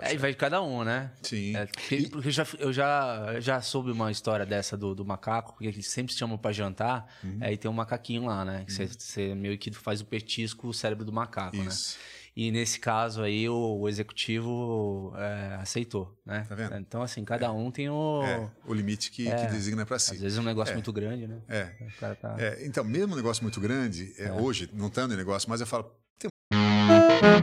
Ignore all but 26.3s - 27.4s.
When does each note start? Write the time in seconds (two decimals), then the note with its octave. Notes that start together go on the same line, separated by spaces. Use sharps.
26.52 G#2
26.89 E4
27.09 A#4 C5
27.22 E2 F3 G#3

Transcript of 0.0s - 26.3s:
É, vai de cada um, né? Sim. É, porque, porque eu, já, eu já, já soube uma história dessa do, do macaco, porque eles sempre se chamam para jantar, uhum. aí tem um macaquinho lá, né? Que você uhum. meio que faz o petisco o cérebro do macaco, né? Isso. né? E nesse caso aí o, o executivo é, aceitou, né? Tá vendo? Então, assim, cada é. um tem o... É, o limite que, que é. designa para si. Às vezes é um negócio é. muito grande, né? É. Tá... Então, mesmo um negócio muito grande, hoje, não estando em negócio, mas eu falo, tem